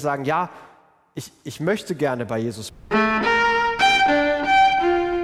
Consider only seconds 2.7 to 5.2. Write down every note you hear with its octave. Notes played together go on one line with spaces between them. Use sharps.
A3
A#4
G5
D4
G5
F4